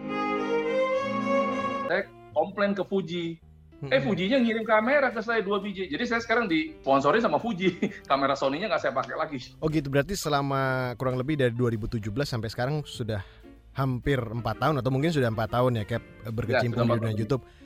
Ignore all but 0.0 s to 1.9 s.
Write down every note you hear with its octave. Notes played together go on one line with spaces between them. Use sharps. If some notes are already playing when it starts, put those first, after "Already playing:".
Already playing: D#3 G#3 C4
G#4
A#4
C5
A#2 G#3 C4 C#5
C#5
C#5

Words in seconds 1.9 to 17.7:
saya komplain ke Fuji. Mm-hmm. Eh, Fujinya ngirim kamera ke saya dua biji. Jadi saya sekarang disponsori sama Fuji. kamera Sony-nya nggak saya pakai lagi. Oh gitu, berarti selama kurang lebih dari 2017 sampai sekarang sudah hampir empat tahun atau mungkin sudah empat tahun ya Cap berkecimpung ya, di dunia YouTube.